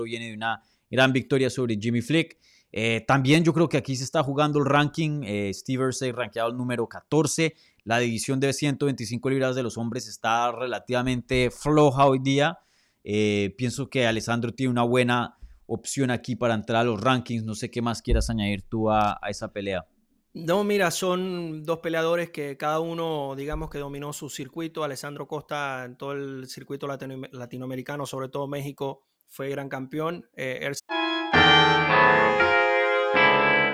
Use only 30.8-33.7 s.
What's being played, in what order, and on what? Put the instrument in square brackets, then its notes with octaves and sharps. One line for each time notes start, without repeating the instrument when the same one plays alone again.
[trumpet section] E4 F4 G#5
[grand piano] E2 D#3 [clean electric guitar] D4 [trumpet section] G#4 A4 G5
[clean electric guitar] A2 F#3 B3 [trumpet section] G#4 C5
[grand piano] F4 [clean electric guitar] A#4
[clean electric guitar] C#2 D3 E4